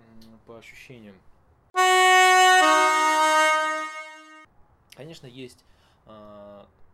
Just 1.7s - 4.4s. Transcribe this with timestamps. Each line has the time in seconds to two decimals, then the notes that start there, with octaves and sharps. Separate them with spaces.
1.77 F#4
2.62 D#4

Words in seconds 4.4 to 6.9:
конечно, есть а,